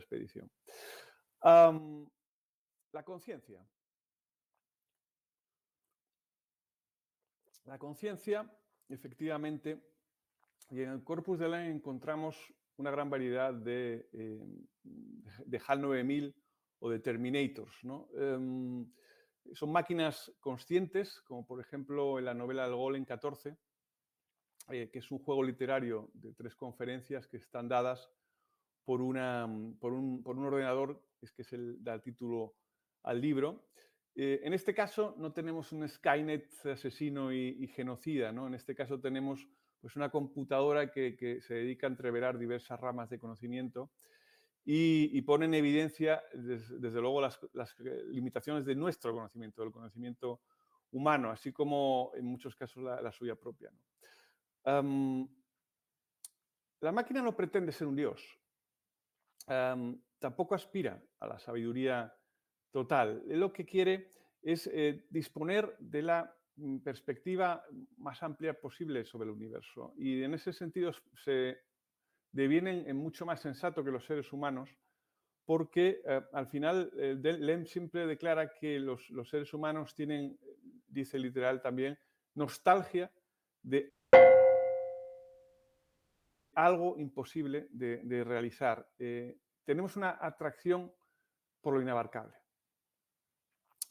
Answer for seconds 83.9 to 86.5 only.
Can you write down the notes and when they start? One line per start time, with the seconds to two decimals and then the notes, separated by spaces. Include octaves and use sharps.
84.13 C5 F5 F#5